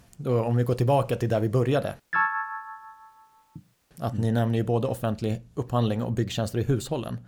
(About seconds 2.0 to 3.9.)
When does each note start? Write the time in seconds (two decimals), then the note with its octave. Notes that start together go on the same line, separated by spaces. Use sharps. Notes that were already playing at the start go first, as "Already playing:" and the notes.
2.13 A5 C#6 E6 F6 G#6 A6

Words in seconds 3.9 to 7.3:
Att mm. ni nämner ju både offentlig upphandling och byggtjänster i hushållen.